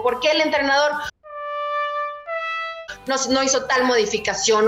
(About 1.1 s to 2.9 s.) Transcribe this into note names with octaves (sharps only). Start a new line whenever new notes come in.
D5
E5